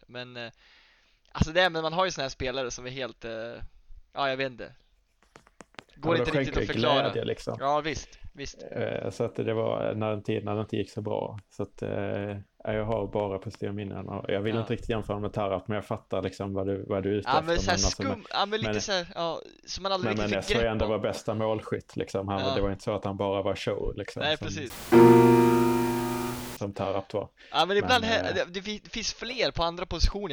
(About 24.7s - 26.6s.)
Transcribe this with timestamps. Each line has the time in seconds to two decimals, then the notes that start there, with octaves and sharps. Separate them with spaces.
24.92 B2 F3 A#3